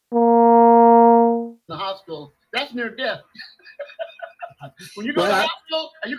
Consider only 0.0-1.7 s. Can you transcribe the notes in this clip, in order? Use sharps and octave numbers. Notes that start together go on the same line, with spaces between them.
A#3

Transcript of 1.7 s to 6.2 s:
the hospital. That's near death. when you go to Well, the I- hospital and you